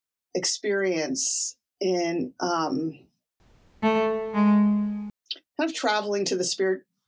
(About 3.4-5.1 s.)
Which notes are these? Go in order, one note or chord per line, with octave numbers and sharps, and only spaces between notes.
A3
G#3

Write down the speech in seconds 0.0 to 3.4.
experience in um,